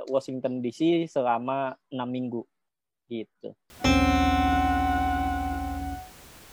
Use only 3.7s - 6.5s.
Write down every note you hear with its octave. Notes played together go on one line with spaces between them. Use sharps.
A#1 D#2 C4 C#4 F#5